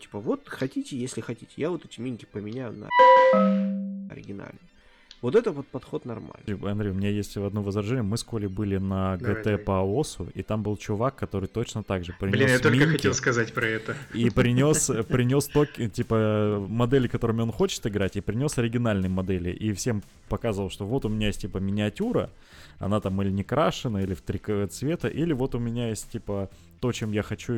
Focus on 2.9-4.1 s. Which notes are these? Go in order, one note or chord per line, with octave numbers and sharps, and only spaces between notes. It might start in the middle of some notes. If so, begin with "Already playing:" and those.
Already playing: B5
C5
C5
G3